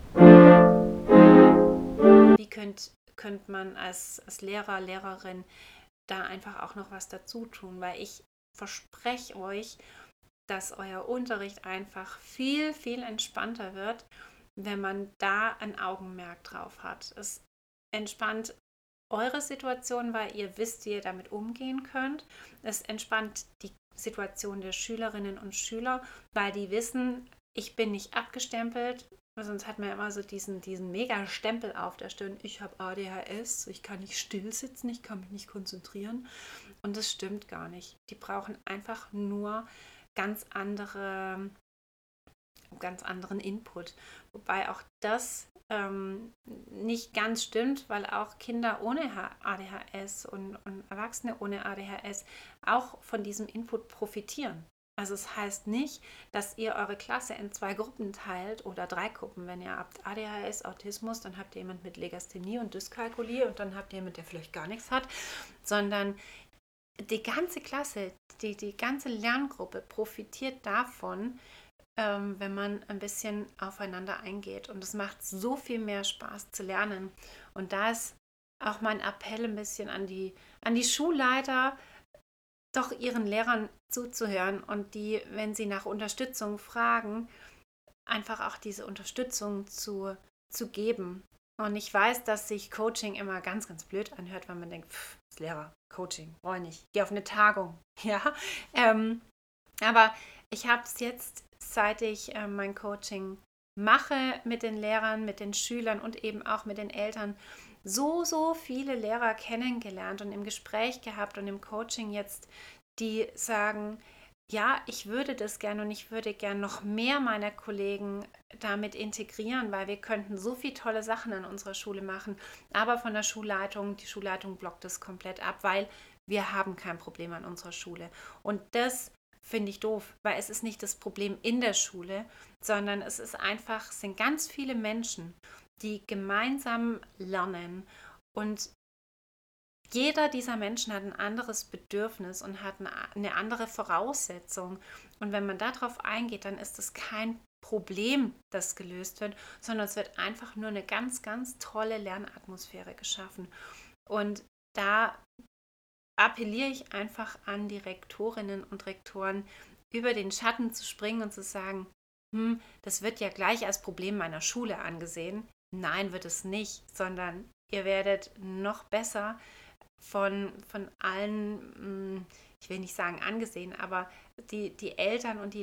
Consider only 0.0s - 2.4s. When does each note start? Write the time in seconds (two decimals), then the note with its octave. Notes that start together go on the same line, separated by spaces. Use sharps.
0.18 F3 A3 D4
1.09 F3 G#3 C4 D#4 G#4
1.99 A3 D4 G4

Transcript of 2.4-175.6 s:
wie könnt, könnt man als, als Lehrer, Lehrerin da einfach auch noch was dazu tun? Weil ich verspreche euch, dass euer Unterricht einfach viel, viel entspannter wird, wenn man da ein Augenmerk drauf hat. Es entspannt eure Situation, weil ihr wisst, wie ihr damit umgehen könnt. Es entspannt die Situation der Schülerinnen und Schüler, weil die wissen, ich bin nicht abgestempelt. Sonst hat man ja immer so diesen, diesen mega Stempel auf der Stirn. Ich habe ADHS, ich kann nicht still sitzen, ich kann mich nicht konzentrieren. Und das stimmt gar nicht. Die brauchen einfach nur ganz andere, ganz anderen Input. Wobei auch das ähm, nicht ganz stimmt, weil auch Kinder ohne ADHS und, und Erwachsene ohne ADHS auch von diesem Input profitieren. Also es heißt nicht, dass ihr eure Klasse in zwei Gruppen teilt oder drei Gruppen. Wenn ihr habt ADHS, Autismus, dann habt ihr jemand mit Legasthenie und Dyskalkulie und dann habt ihr jemand, der vielleicht gar nichts hat, sondern die ganze Klasse, die, die ganze Lerngruppe profitiert davon, ähm, wenn man ein bisschen aufeinander eingeht. Und es macht so viel mehr Spaß zu lernen. Und da ist auch mein Appell ein bisschen an die, an die Schulleiter, doch ihren Lehrern zuzuhören und die, wenn sie nach Unterstützung fragen, einfach auch diese Unterstützung zu, zu geben. Und ich weiß, dass sich Coaching immer ganz, ganz blöd anhört, weil man denkt, pff, Lehrer, Coaching, ich nicht, geh auf eine Tagung. Ja, ähm, aber ich habe es jetzt seit ich äh, mein Coaching mache mit den Lehrern, mit den Schülern und eben auch mit den Eltern, so, so viele Lehrer kennengelernt und im Gespräch gehabt und im Coaching jetzt, die sagen, ja, ich würde das gerne und ich würde gerne noch mehr meiner Kollegen damit integrieren, weil wir könnten so viele tolle Sachen an unserer Schule machen. Aber von der Schulleitung, die Schulleitung blockt das komplett ab, weil wir haben kein Problem an unserer Schule. Und das finde ich doof, weil es ist nicht das Problem in der Schule, sondern es ist einfach, es sind ganz viele Menschen, die gemeinsam lernen und jeder dieser Menschen hat ein anderes Bedürfnis und hat eine andere Voraussetzung. Und wenn man darauf eingeht, dann ist es kein Problem, das gelöst wird, sondern es wird einfach nur eine ganz, ganz tolle Lernatmosphäre geschaffen. Und da appelliere ich einfach an die Rektorinnen und Rektoren, über den Schatten zu springen und zu sagen, hm, das wird ja gleich als Problem meiner Schule angesehen. Nein, wird es nicht, sondern ihr werdet noch besser von, von allen, hm, ich will nicht sagen angesehen, aber die, die Eltern und die